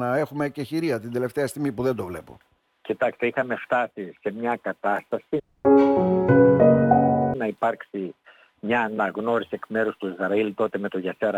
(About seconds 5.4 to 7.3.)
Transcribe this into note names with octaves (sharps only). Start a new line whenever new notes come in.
C#4 G#4
F#3
C#3 B4
A#3 D#5
C#4 F#5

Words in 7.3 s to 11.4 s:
να υπάρξει μια αναγνώριση εκ μέρους του Ισραήλ τότε με το Γιασέρα